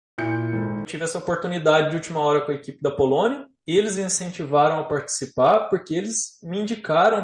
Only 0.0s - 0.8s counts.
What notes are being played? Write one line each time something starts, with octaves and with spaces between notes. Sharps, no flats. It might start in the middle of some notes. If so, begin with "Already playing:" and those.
A#2 E4 G6 C#7
G#1 A4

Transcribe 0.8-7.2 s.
tive essa oportunidade de última hora com a equipe da Polônia. Eles incentivaram a participar porque eles me indicaram